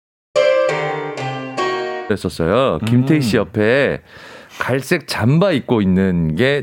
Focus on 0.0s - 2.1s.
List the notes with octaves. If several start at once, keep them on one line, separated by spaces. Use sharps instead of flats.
E4 C5 D5
D3 D#3 G4
C3 G4
A#3 D#4 F#4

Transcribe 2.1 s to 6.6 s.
했었어요. 김태희 씨 옆에 갈색 잠바 입고 있는 게